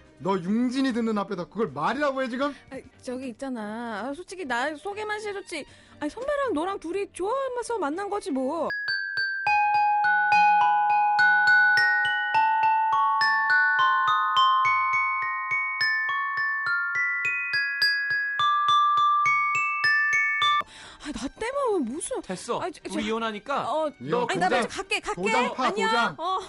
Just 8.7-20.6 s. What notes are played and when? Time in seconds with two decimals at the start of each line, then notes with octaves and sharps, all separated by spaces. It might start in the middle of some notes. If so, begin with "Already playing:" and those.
Already playing: G#6
8.88 G6
9.17 G6
9.47 G#5
9.74 G#5
10.04 F#6
10.32 G#5
10.61 B5
10.90 G#5
11.19 F#6
11.47 F#6
11.77 A#6
12.05 F#7
12.34 A5
12.63 A5
12.93 C#6
13.21 A6
13.50 F#6
13.79 C6
14.08 D#6
14.37 C6
14.65 C#7
14.93 C#7
15.22 A#6
15.51 C#7
15.81 A6
16.09 C#6
16.37 A6
16.66 F6
16.95 B6
17.25 D#7
17.53 G#6
17.82 G#6
18.10 G#6
18.39 D6
18.68 D6
18.97 D6
19.26 C#7
19.55 E7
19.84 A6
20.13 C#7
20.42 D6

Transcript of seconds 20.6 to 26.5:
아, 나 때문에 무슨. 됐어. 아이, 저- 저- 우리 이혼하니까 어. 너 아니 나 먼저 갈게 갈게. 도장 파, 아니야. 도장. 어.